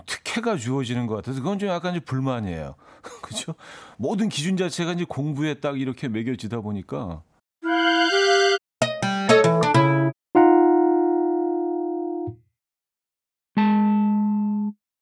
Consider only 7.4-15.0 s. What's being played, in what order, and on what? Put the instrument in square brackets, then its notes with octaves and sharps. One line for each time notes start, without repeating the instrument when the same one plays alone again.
[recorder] E4 [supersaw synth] F5 F#6 G6
[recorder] G4
[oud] D#5
G3
A4 C#5 D#5
E3
D4
C#3 E4
[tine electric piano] D#4 F4 F5 F#5 A#5
[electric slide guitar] G#3 A5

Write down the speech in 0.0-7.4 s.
특혜가 주어지는 것 같아서 그건 좀 약간 좀 불만이에요. 그죠? 모든 기준 자체가 이제 공부에 딱 이렇게 매겨지다 보니까,